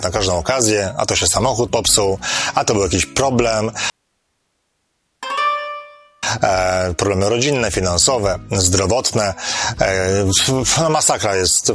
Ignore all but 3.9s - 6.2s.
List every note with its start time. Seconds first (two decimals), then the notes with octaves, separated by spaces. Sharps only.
5.23 C5
5.30 C#5
5.37 D5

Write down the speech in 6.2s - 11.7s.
e, problemy rodzinne, finansowe, zdrowotne. No, masakra jest.